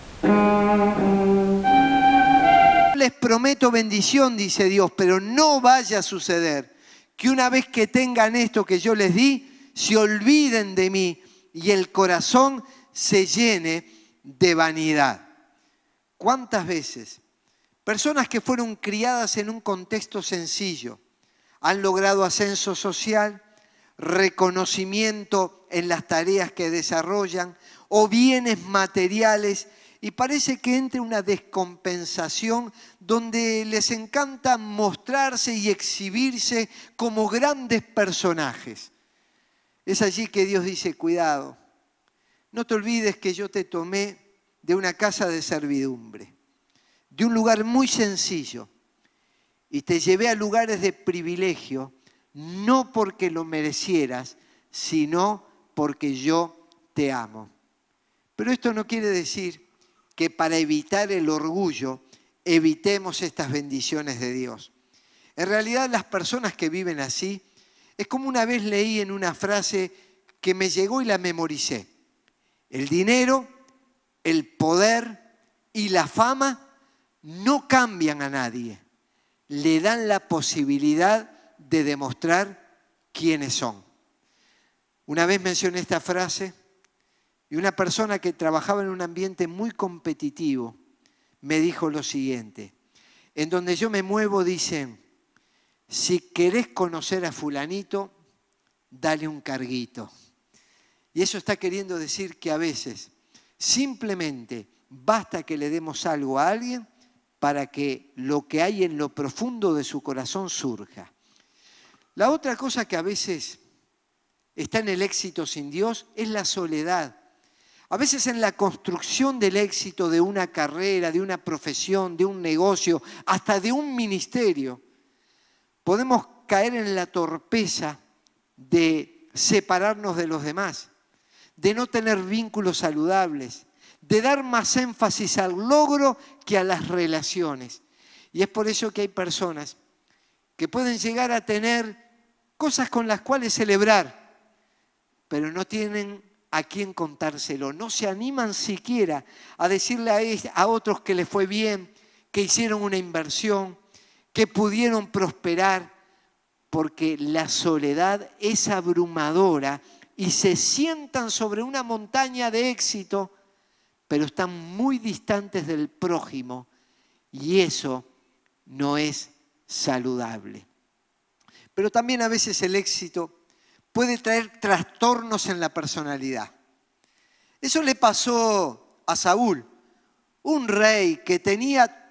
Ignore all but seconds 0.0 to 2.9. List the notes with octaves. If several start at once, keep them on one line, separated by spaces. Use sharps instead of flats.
G#3
G3
C#4 G5
F5 G5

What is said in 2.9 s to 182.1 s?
les prometo bendición, dice Dios, pero no vaya a suceder que una vez que tengan esto que yo les di, se olviden de mí y el corazón se llene de vanidad. ¿Cuántas veces personas que fueron criadas en un contexto sencillo han logrado ascenso social, reconocimiento en las tareas que desarrollan o bienes materiales y parece que entra una descompensación donde les encanta mostrarse y exhibirse como grandes personajes. Es allí que Dios dice, cuidado, no te olvides que yo te tomé de una casa de servidumbre, de un lugar muy sencillo, y te llevé a lugares de privilegio, no porque lo merecieras, sino porque yo te amo. Pero esto no quiere decir que para evitar el orgullo evitemos estas bendiciones de Dios. En realidad las personas que viven así, es como una vez leí en una frase que me llegó y la memoricé. El dinero, el poder y la fama no cambian a nadie, le dan la posibilidad de demostrar quiénes son. Una vez mencioné esta frase y una persona que trabajaba en un ambiente muy competitivo me dijo lo siguiente, en donde yo me muevo dicen, si querés conocer a fulanito, dale un carguito. Y eso está queriendo decir que a veces simplemente basta que le demos algo a alguien para que lo que hay en lo profundo de su corazón surja. La otra cosa que a veces está en el éxito sin Dios es la soledad. A veces en la construcción del éxito de una carrera, de una profesión, de un negocio, hasta de un ministerio, podemos caer en la torpeza de separarnos de los demás, de no tener vínculos saludables, de dar más énfasis al logro que a las relaciones. Y es por eso que hay personas que pueden llegar a tener cosas con las cuales celebrar, pero no tienen a quién contárselo. No se animan siquiera a decirle a, otros que les fue bien, que hicieron una inversión, que pudieron prosperar, porque la soledad es abrumadora y se sientan sobre una montaña de éxito, pero están muy distantes del prójimo y eso no es saludable. Pero también a veces el éxito puede traer trastornos en la personalidad. Eso le pasó a Saúl, un rey que tenía